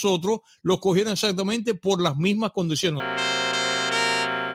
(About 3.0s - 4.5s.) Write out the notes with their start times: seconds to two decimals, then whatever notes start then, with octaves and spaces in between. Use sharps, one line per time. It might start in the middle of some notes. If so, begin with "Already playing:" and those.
Already playing: C3 F#3 A#3
3.15 C5
3.53 C5
3.90 A#4